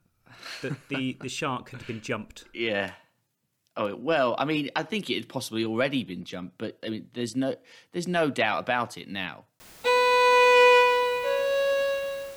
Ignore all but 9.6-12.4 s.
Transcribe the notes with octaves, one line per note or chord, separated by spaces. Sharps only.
B4
C#5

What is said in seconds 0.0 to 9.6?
that the the shark had been jumped. Yeah. Oh well, I mean, I think it had possibly already been jumped, but I mean, there's no, there's no doubt about it now.